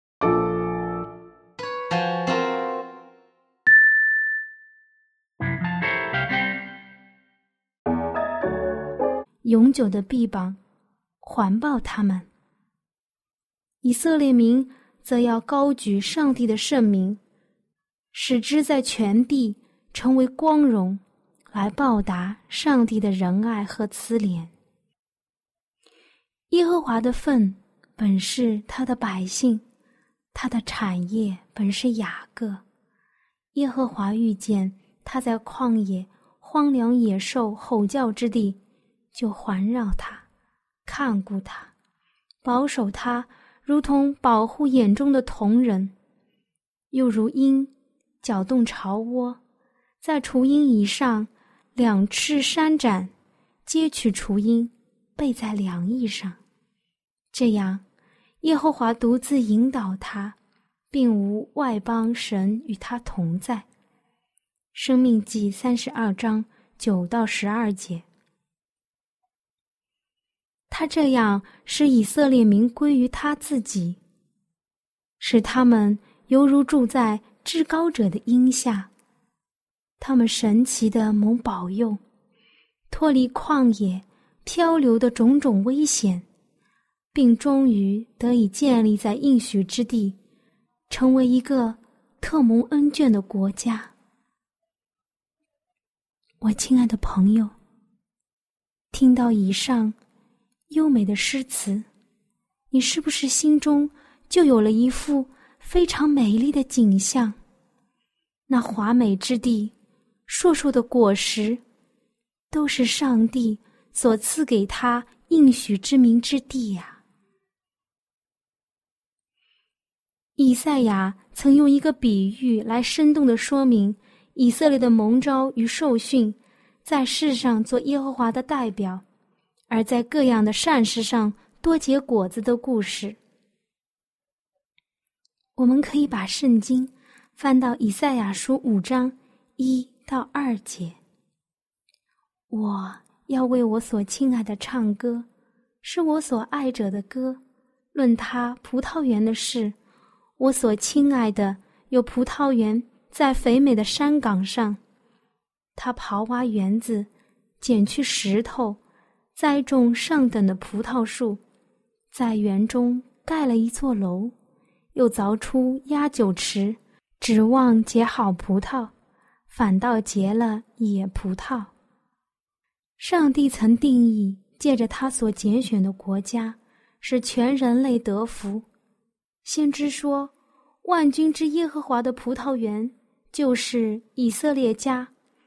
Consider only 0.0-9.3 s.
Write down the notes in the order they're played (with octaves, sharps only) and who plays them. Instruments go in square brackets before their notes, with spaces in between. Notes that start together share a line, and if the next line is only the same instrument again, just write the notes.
[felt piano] A#1 F3 A4 D6
[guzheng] B4 C#5
F3 F#4 G5 G#5
C4 F4 F#4 A#4
[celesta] A6
[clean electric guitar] C2 F#2 C3 E4
F3 A5
E4 G4 A4 A#4 C5 C#5
C2 G4 F5 G5
G3 C4 G4 G5
[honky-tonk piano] E2
D#5 E5 A#5 D#6 G#6 A6
D2 F#3 F#4 C#5 A6
C4 G#4 D5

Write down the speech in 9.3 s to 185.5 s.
永久的臂膀环抱他们。以色列民则要高举上帝的圣名。使之在全地成为光荣，来报答上帝的仁爱和慈怜。耶和华的份本是他的百姓，他的产业本是雅各。耶和华遇见他在旷野荒凉野兽吼叫之地，就环绕他，看顾他，保守他，如同保护眼中的瞳人，又如鹰。搅动巢窝，在雏鹰以上，两翅扇展，接取雏鹰，背在凉翼上。这样，耶和华独自引导他，并无外邦神与他同在。生命记三十二章九到十二节。他这样使以色列民归于他自己，使他们犹如住在。至高者的荫下，他们神奇的蒙保佑，脱离旷野漂流的种种危险，并终于得以建立在应许之地，成为一个特蒙恩眷的国家。我亲爱的朋友，听到以上优美的诗词，你是不是心中就有了一幅？非常美丽的景象，那华美之地，硕硕的果实，都是上帝所赐给他应许之名之地呀。以赛亚曾用一个比喻来生动的说明以色列的蒙召与受训，在世上做耶和华的代表，而在各样的善事上多结果子的故事。我们可以把圣经翻到以赛亚书五章一到二节。我要为我所亲爱的唱歌，是我所爱者的歌。论他葡萄园的事，我所亲爱的有葡萄园在肥美的山岗上。他刨挖园子，捡去石头，栽种上等的葡萄树，在园中盖了一座楼。又凿出压酒池，指望结好葡萄，反倒结了野葡萄。上帝曾定义，借着他所拣选的国家，使全人类得福。先知说：“万军之耶和华的葡萄园，就是以色列家；